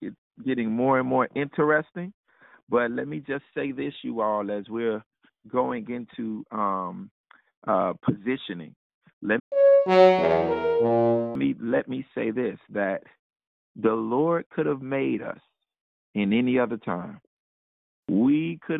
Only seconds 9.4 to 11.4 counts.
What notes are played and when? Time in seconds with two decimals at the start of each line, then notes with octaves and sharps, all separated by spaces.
9.52 C#5
9.87 F#3
10.18 E2
10.48 A#4
10.80 A#2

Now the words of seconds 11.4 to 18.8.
me let me say this: that the Lord could have made us in any other time. We could